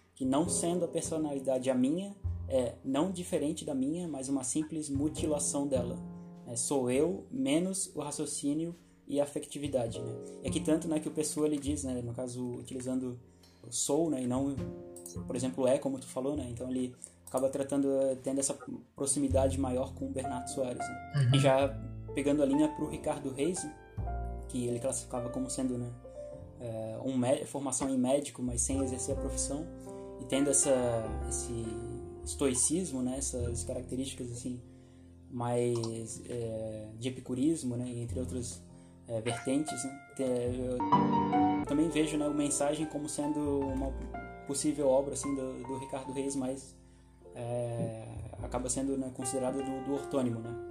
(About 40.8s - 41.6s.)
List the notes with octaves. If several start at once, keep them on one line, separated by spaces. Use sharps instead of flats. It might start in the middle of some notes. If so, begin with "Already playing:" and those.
Already playing: G2 A#5
D3 G3 A#3 B5
A#5
G2 F#5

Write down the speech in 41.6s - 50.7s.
também vejo né, o mensagem como sendo uma possível obra assim do, do Ricardo Reis, mas é, acaba sendo né, considerado do, do, ortônimo. Né?